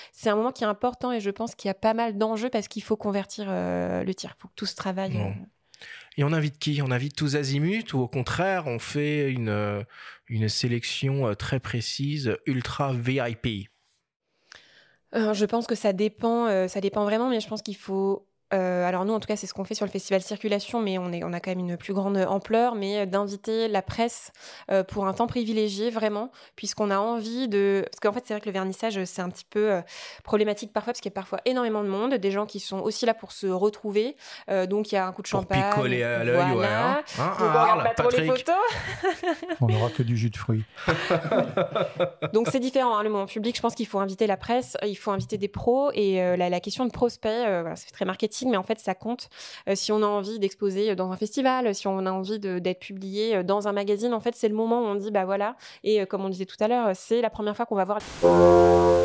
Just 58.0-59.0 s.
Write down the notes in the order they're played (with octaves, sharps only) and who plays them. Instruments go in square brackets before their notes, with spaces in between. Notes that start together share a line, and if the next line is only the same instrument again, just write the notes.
[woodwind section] F2